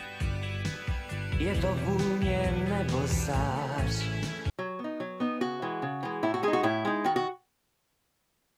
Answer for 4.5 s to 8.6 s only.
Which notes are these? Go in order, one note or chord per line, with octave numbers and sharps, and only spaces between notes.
F#3
B3
D#4
F#3
B3 D#4
C#3 F#4
E3 G#3
C#3
E3 G#3
A2 E4
F#4
G#3 D#4 G#4
F#4
A2 E4
G#3 D#4
D#3 F#4
F#4